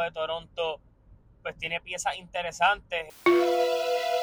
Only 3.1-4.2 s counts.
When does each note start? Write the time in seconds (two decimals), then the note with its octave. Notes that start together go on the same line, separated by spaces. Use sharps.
3.26 F4 B4 E5 F5